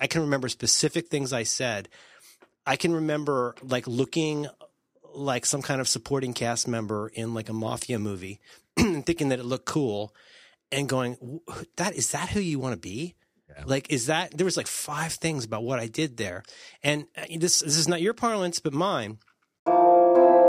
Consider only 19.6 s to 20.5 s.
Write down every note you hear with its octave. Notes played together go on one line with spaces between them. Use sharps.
F3 A#3 E4
F3 C4 E4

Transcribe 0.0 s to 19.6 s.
I can remember specific things I said. I can remember like looking like some kind of supporting cast member in like a mafia movie and thinking that it looked cool and going, that is that who you want to be? Like, is that there was like five things about what I did there, and uh, this this is not your parlance, but mine.